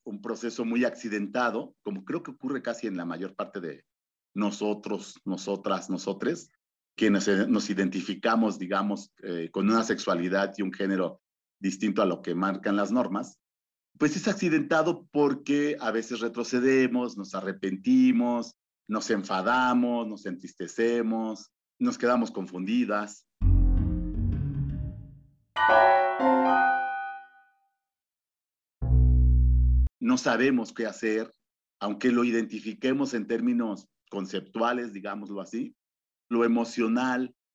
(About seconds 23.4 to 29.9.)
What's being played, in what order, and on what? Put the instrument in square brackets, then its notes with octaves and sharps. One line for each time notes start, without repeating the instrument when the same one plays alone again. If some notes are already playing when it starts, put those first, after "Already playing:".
[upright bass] F1
F3 D#4
F#1 F2
C#3
C#3
A1
[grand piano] A5 B5 D6 F#6 A#6 F#7
F#4 C#5 E5 G5 A#5 B5
C4 F#4 F5 A5 A#5
G5 D#6 F#6
[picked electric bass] B1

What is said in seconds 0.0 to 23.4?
un proceso muy accidentado, como creo que ocurre casi en la mayor parte de nosotros, nosotras, nosotres, quienes nos identificamos, digamos, eh, con una sexualidad y un género distinto a lo que marcan las normas, pues es accidentado porque a veces retrocedemos, nos arrepentimos, nos enfadamos, nos entristecemos, nos quedamos confundidas,